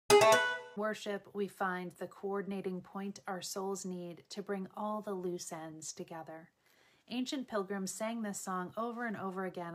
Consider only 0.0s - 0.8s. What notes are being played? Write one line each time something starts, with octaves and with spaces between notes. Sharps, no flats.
G#4
A3
B4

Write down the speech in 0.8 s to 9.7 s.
worship, we find the coordinating point our souls need to bring all the loose ends together. Ancient pilgrims sang this song over and over again